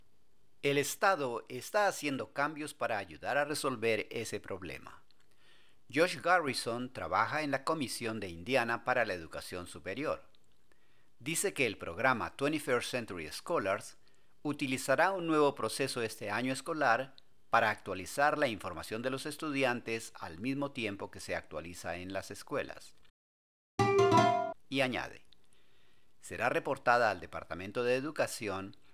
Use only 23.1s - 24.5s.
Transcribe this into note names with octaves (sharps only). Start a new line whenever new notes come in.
G4
F4
E4
F4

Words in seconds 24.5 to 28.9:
Y añade, será reportada al Departamento de Educación,